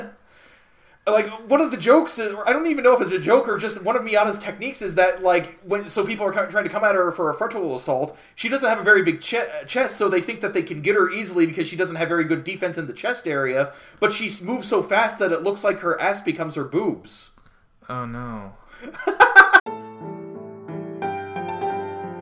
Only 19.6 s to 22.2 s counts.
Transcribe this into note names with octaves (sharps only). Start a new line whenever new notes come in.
A2 A4 A5
E3 G3
A2
E3 G3
G2 G4 G5
F3 G5
A5
G4 G5
G2
F3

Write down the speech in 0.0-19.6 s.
like one of the jokes is I don't even know if it's a joke or just one of Miyata's techniques is that like when so people are trying to come at her for a frontal assault, she doesn't have a very big che- chest, so they think that they can get her easily because she doesn't have very good defense in the chest area. But she moves so fast that it looks like her ass becomes her boobs. oh no.